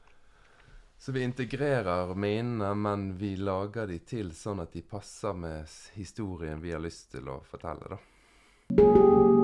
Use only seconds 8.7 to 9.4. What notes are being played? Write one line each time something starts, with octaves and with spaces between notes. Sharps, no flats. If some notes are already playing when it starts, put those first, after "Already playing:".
Already playing: C#3 F#3 A#3 C#4
G#4
G4
C#3 F#3 A#3 C#4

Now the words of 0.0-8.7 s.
Så vi integrerer minnene, men vi lager de til sånn at de passer med historien vi har lyst til å fortelle, da.